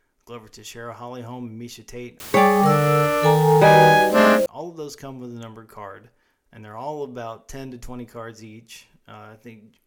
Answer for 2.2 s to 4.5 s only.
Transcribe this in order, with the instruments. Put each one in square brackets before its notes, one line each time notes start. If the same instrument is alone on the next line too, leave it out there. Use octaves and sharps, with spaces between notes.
[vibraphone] G3 G5 D6 [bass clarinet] G#4 [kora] C#5 D5
[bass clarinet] D3 [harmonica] D4 [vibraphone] A#4 E6
[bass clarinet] D#3 [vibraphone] A4 G#5 A#5
[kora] G3 D#4 [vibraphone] F#4 B4 [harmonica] G#5
[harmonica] G#3 C4 D4 [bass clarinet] A3 [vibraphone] C5